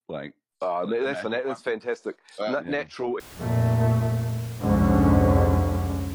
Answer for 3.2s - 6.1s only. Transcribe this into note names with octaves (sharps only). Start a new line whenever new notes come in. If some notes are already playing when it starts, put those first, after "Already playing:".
F1 A#2 A3
C2 F2 G#2 D3 C#4